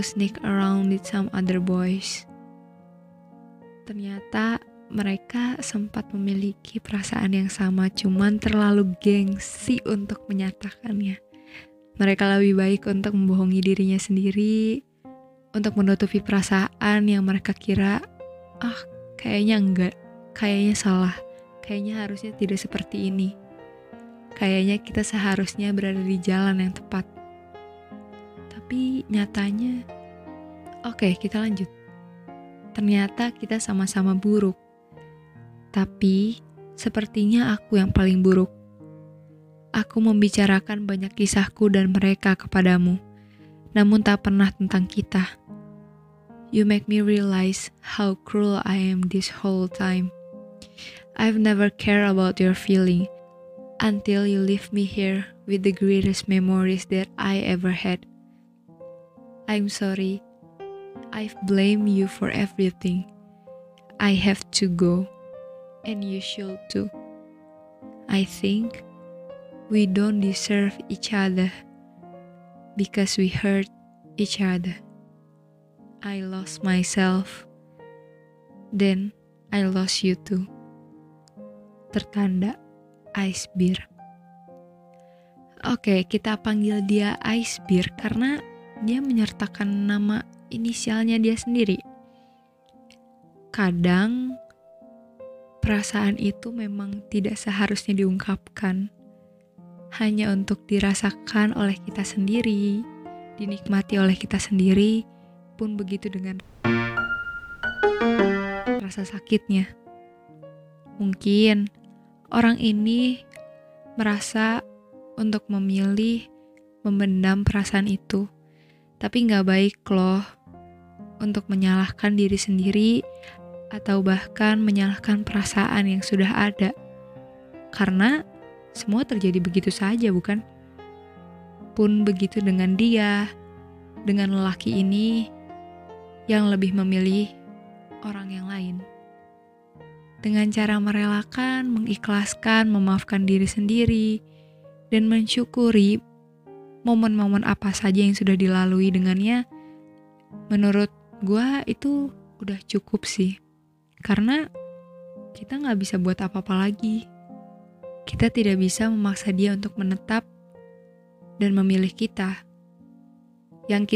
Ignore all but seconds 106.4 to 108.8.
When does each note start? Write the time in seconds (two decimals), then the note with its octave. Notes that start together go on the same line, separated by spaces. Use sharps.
106.64 A#2
106.97 F6
107.63 F#6
107.83 G#4
108.01 A#3
108.19 G3
108.66 B3